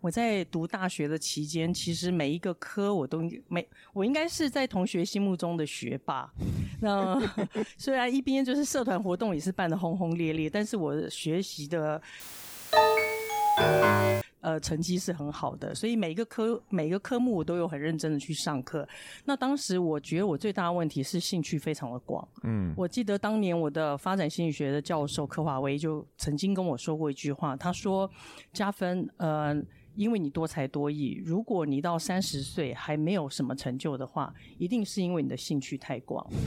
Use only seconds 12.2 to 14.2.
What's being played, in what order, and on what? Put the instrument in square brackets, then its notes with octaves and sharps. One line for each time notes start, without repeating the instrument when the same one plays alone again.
[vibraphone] A4 [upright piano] D#5 A5
[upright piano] C#7
[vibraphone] G#5
[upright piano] D#2 A2 [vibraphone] F#4 D5
[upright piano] G#2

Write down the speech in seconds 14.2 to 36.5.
呃成绩是很好的，所以每一个科每一个科目我都有很认真的去上课。那当时我觉得我最大的问题是兴趣非常的广。嗯，我记得当年我的发展心理学的教授柯华威就曾经跟我说过一句话，他说：“加分，呃。”因为你多才多艺，如果你到三十岁还没有什么成就的话，一定是因为你的兴趣太广。